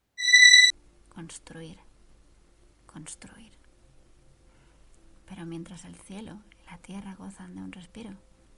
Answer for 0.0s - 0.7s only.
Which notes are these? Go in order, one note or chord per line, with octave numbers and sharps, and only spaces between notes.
B6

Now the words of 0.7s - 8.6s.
Construir, construir. Pero mientras el cielo la tierra gozan de un respiro,